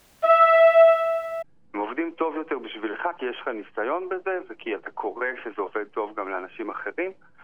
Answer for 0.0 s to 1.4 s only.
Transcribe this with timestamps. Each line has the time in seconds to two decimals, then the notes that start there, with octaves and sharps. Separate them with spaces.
0.23 E5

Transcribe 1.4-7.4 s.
הם עובדים טוב יותר בשבילך כי יש לך ניסיון בזה וכי אתה קורא שזה עובד טוב גם לאנשים אחרים